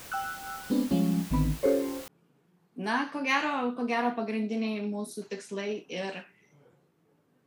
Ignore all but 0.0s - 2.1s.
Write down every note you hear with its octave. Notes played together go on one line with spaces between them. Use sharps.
G5 E6 F#6
G#3 B3 C4 D4
F3 G3 G#3 C#4
A1 D3 D#3 B3 C4 B5
C#4 F4 G4 A4 C5 C#5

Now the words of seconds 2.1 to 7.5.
Na, ko gero, ko gero pagrindiniai mūsų tikslai ir